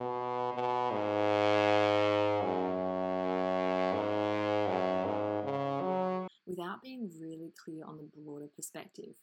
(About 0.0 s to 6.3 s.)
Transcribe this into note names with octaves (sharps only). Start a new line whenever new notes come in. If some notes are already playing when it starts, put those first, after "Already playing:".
Already playing: B2
B2
G#2
F#2
G#2
F#2
G#2
C#3
F#3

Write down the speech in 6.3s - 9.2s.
without being really clear on the broader perspective.